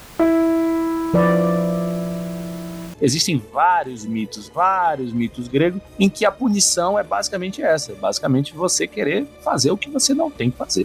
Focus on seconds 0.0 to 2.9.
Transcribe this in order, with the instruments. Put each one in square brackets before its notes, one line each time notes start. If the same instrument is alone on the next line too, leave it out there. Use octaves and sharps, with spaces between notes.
[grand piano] E4
[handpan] F3 B4 D5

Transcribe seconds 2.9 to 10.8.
Existem vários mitos, vários mitos gregos, em que a punição é basicamente essa: basicamente você querer fazer o que você não tem que fazer.